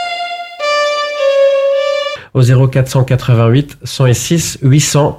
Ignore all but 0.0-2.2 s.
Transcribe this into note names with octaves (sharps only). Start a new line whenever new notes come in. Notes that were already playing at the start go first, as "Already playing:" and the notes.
Already playing: F5
D5
C#5
D5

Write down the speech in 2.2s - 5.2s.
au 0488 106 800.